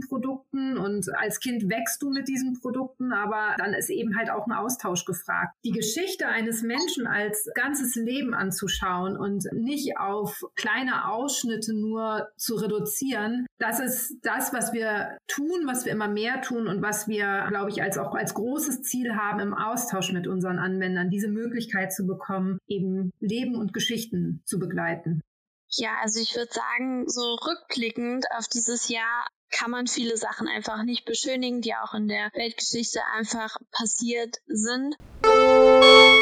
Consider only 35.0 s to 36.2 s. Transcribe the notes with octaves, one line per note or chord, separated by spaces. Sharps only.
C4 A4
C#6